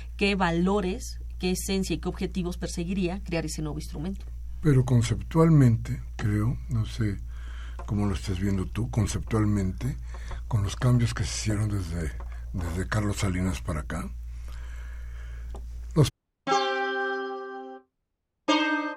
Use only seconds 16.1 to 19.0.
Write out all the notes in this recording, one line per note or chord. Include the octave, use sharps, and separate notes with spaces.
C4 G4
D4 D#4 C5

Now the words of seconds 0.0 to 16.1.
qué valores, qué esencia y qué objetivos perseguiría crear ese nuevo instrumento. Pero conceptualmente, creo, no sé cómo lo estés viendo tú, conceptualmente, con los cambios que se hicieron desde, desde Carlos Salinas para acá, los